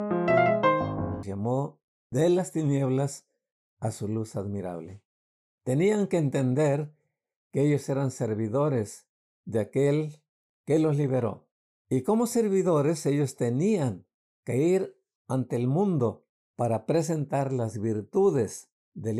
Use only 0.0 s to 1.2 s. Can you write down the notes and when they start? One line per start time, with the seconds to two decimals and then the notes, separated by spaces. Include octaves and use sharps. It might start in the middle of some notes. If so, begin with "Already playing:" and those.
Already playing: G#3
0.11 F3
0.28 B2 E5
0.37 F5
0.46 G#3 E5
0.63 D#3 C5
0.80 G#1
0.98 F#1